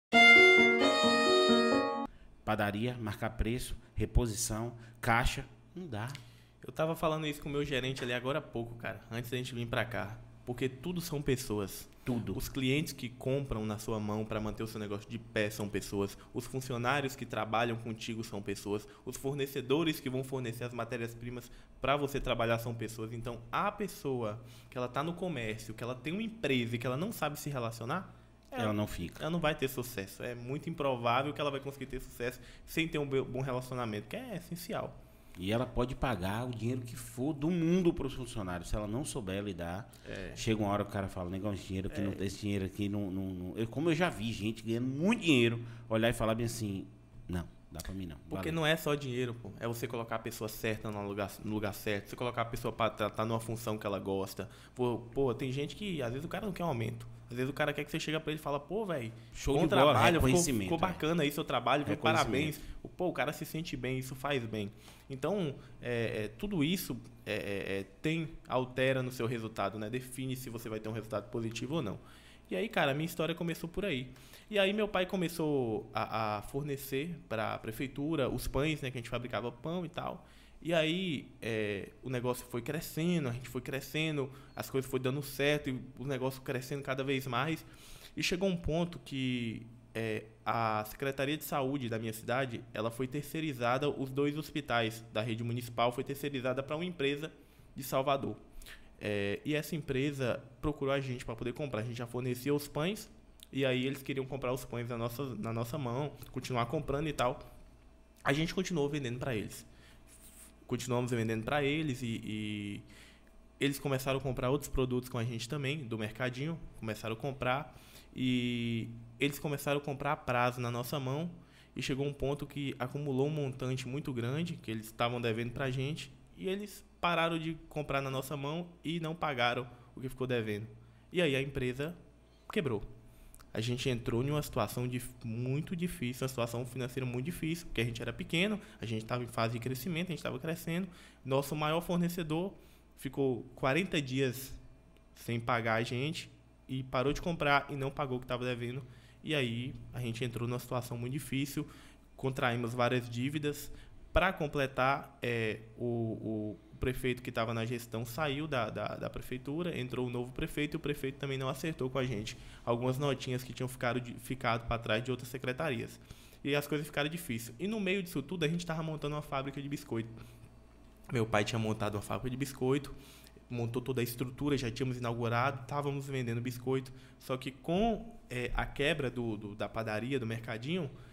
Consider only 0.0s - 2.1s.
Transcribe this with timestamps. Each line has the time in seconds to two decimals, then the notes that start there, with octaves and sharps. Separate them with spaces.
0.13 A#3 F5
0.36 F#4
0.58 A#3
0.81 C#4 D#5
1.04 A#3
1.26 F#4
1.49 A#3
1.72 C#4